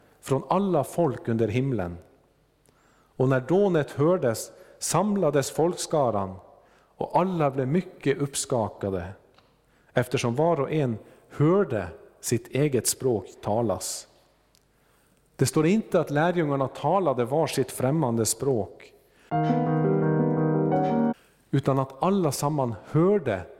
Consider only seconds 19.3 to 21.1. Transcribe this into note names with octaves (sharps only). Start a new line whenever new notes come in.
D#3 F5
B3
D#3
G3
D#3
B3
D#3
G3
C#4 F#5
A#3